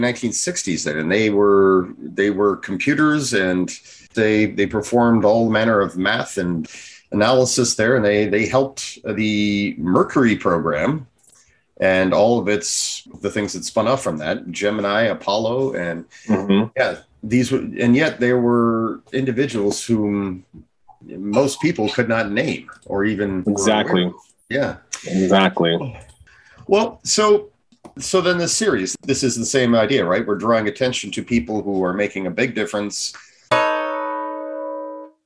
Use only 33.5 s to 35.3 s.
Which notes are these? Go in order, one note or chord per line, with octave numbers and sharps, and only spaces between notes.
D#4 A4 B4 C#5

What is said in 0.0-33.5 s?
1960s. Then, and they were they were computers, and they they performed all manner of math and analysis there, and they they helped the Mercury program and all of its the things that spun off from that gemini apollo and mm-hmm. yeah these were and yet there were individuals whom most people could not name or even exactly. yeah. Exactly. Well so so then the series this is the same idea right? We're drawing attention to people who are making a big difference